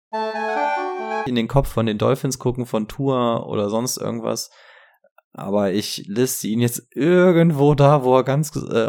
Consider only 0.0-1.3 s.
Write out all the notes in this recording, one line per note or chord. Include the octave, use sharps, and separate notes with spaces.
A3 A5
A3 G#5
F#5
D4 G5
F#4
A3
G#5